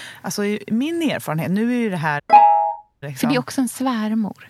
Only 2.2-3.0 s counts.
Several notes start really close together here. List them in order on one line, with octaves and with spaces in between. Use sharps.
E5 G#5 A#5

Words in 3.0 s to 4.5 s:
För Liksom, det är också en svärmor.